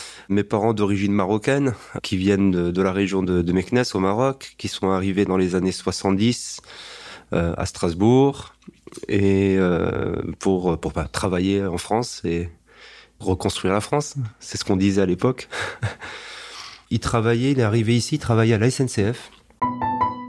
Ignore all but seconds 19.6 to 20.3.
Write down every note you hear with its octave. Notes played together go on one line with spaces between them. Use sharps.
B2 B5
A5
B3
B5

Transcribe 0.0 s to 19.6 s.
Mes parents d'origine marocaine, qui viennent de, de la région de, de au Maroc, qui sont arrivés dans les années 70 euh, à Strasbourg et euh, pour pour bah, travailler en France et reconstruire la France. C'est ce qu'on disait à l'époque. il travaillait, il est arrivé ici, il travaillait à la SNCF.